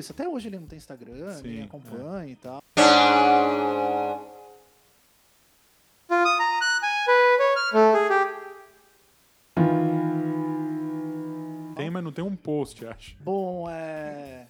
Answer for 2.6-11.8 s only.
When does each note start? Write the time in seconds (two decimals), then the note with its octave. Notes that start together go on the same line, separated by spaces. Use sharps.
2.77 G#2 C#4 D4
6.11 F4
6.25 D#6
6.40 A#5
6.61 F#6
6.83 G#5
7.08 B4
7.39 C#5
7.56 F6
7.74 A3
7.94 G#4
8.10 G4
9.57 D#3 E3 F4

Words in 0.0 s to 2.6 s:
isso. Até hoje ele não tem Instagram, Sim, ninguém acompanha e tal.